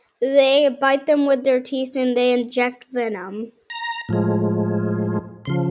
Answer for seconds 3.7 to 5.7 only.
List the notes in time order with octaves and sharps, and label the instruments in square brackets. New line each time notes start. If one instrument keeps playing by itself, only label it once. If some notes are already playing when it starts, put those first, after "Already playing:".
Already playing: [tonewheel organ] A#5
A2 F3 G#3
C#3 F3 C6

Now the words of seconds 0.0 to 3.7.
they bite them with their teeth and they inject venom.